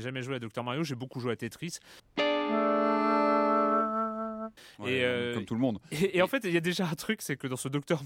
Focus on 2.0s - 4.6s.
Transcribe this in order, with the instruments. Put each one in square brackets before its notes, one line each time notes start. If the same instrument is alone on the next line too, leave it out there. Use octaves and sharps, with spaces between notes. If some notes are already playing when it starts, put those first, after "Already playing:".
[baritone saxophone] D4 [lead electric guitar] G#4 D5
[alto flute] A3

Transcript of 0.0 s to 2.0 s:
jamais joué à Dr Mario. J'ai beaucoup joué à Tetris.